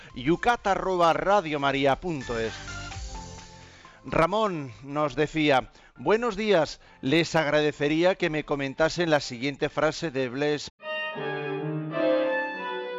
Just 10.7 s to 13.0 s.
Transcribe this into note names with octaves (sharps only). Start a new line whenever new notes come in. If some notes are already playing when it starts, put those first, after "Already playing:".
D#5 A#5
D3 G4 A4 G#5
D#3
C#4 D#4 F4 C5 D5 E5
A5
F#3 B4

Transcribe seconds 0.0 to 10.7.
yucata@radiomaria.es. Ramón nos decía, Buenos días, les agradecería que me comentasen la siguiente frase de Blaise